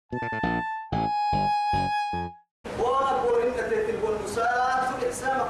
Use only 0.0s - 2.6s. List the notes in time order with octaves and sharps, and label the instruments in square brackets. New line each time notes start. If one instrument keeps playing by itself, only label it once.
[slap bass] B2 [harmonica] A5
[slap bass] A#2
A2
A#1 A#2
[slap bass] A1 A2 [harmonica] G#5
[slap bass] G1 G2
F#1 F#2
F2